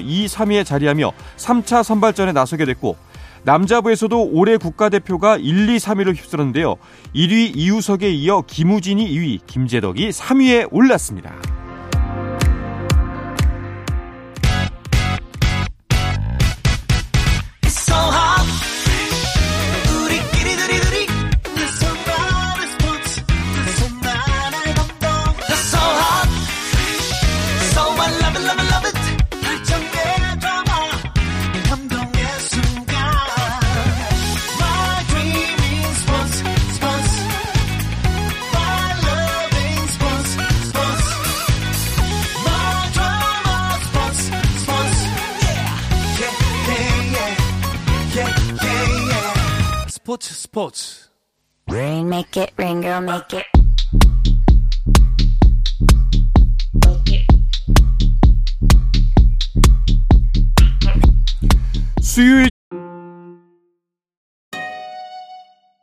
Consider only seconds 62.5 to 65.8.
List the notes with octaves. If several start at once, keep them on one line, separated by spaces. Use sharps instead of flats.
F3
D#5 F#5